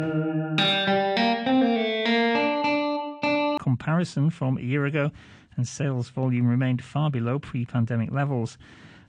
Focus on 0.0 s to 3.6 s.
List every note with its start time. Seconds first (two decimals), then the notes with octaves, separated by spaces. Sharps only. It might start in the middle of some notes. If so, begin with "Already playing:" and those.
Already playing: D#3
0.58 G3
0.87 G3
1.17 A#3
1.46 C4
1.61 A#3
1.76 A3
2.05 A#3
2.35 D4
2.64 D4
3.23 D4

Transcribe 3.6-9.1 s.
comparison from a year ago, and sales volume remained far below pre pandemic levels.